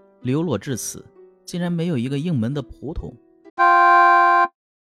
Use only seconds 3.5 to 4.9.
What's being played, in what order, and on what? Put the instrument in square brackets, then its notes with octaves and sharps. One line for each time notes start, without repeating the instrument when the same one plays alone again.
[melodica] F4 G5